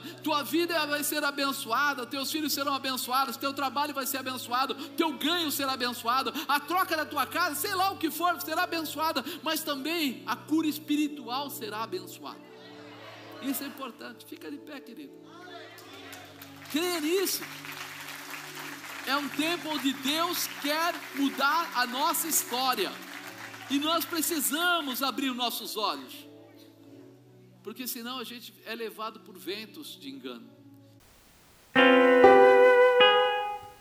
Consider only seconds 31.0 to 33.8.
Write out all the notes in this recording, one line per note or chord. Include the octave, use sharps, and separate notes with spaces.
C4 C#4 F4 B4
G4
G#4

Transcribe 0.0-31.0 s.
Tua vida vai ser abençoada, teus filhos serão abençoados, teu trabalho vai ser abençoado, teu ganho será abençoado, a troca da tua casa, sei lá o que for, será abençoada, mas também a cura espiritual será abençoada. Isso é importante, fica de pé, querido. Creia nisso. É um tempo onde Deus quer mudar a nossa história. E nós precisamos abrir os nossos olhos, porque senão a gente é levado por ventos de engano,